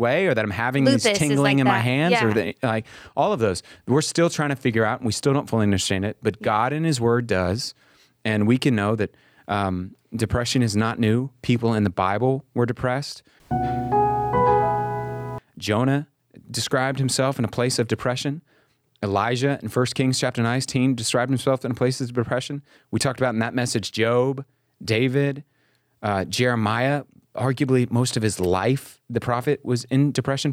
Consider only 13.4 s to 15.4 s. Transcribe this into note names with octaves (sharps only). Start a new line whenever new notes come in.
C#2 B2 B3 F#5
G#4 G#5
B2 F#3 B3 B4 B5
G#4 G#5
E5